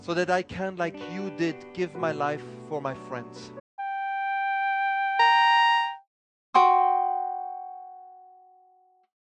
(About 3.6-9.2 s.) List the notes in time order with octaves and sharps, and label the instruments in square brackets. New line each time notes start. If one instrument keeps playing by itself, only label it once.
[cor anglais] G5
[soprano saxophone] A#5
[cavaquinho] F#4 G5 C6 D#6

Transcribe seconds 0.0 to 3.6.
so that I can, like you did, give my life for my friends.